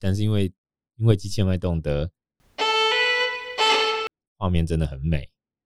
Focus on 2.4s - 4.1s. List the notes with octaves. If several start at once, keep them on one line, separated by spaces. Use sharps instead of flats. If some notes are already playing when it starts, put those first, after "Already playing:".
A4
B4
A4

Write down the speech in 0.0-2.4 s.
但是因为因为机械脉动的